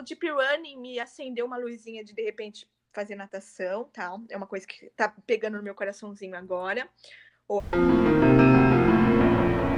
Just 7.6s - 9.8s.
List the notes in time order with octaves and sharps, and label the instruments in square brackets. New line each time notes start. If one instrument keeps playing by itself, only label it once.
[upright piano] F3 [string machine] A#3 C4
[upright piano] A2
[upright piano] D#3 [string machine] A#3 C4
[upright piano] C3
C3
D2
F3
A2
[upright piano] A#2 [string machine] B3 C#4
[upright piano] A#1
[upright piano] F2 [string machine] A3 B3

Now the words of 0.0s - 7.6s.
deep running me acendeu uma luzinha de de repente fazer natação, tal. É uma coisa que tá pegando no meu coraçãozinho agora. Ou